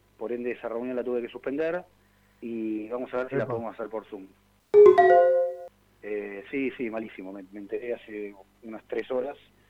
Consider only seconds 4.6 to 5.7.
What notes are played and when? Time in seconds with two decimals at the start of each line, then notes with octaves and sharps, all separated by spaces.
4.74 G#4
4.86 F#4
4.98 F5
5.10 C5